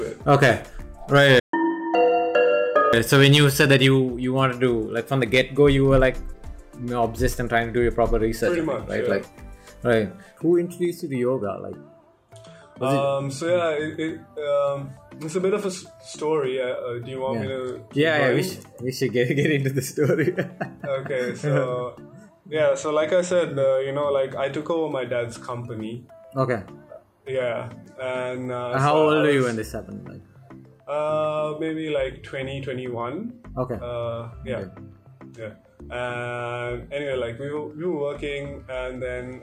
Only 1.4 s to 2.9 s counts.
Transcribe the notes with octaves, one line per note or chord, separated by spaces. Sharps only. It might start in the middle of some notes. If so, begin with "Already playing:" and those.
E4
B4 F5
B4 D5
A4 D5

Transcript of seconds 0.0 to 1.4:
it. Okay, right,